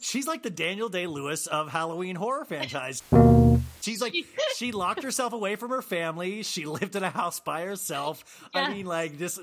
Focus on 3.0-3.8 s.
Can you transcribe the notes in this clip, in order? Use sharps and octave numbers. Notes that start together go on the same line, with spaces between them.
D#2 B2 A#3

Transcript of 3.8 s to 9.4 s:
She's like she locked herself away from her family. She lived in a house by herself. I mean, like this.